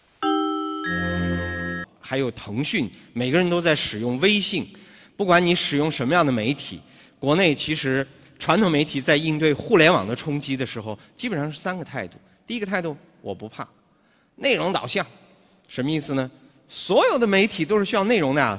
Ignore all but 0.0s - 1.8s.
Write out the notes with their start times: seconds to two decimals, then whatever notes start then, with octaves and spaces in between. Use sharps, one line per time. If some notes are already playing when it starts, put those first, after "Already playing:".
0.22 D#4 G4 G5 E6 G7
0.84 F2 F3 G#6 A#6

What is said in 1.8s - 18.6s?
还有腾讯，每个人都在使用微信。不管你使用什么样的媒体，国内其实传统媒体在应对互联网的冲击的时候，基本上是三个态度。第一个态度，我不怕，内容导向，什么意思呢？所有的媒体都是需要内容的啊！